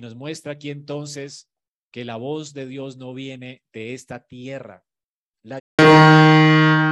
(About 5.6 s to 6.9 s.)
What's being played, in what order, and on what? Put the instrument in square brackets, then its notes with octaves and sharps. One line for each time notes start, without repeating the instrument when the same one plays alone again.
[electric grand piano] D#3